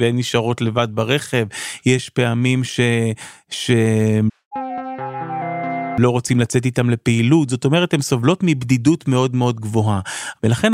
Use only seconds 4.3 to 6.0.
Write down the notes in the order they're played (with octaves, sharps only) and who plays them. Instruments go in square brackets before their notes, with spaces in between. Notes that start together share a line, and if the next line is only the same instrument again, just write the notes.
[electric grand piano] C4 [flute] G#5
[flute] G5
F#5
[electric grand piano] C4
[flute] G5
[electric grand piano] C3 [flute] G#5
[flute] G#5
[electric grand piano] E3
[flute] G5
[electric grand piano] E3 [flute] F5
[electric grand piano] C4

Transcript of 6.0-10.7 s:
לא רוצים לצאת איתם לפעילות זאת אומרת הן סובלות מבדידות מאוד מאוד גבוהה ולכן